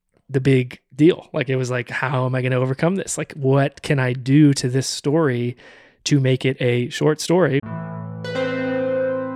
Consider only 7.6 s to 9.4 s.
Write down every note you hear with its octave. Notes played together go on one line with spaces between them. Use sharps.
A2 E3
B4
C4 C5